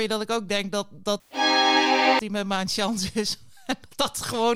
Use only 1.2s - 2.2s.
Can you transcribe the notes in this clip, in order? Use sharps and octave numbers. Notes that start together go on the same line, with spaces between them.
C4 D#4 G4 G#5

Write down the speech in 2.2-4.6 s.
hij met me is. dat gewoon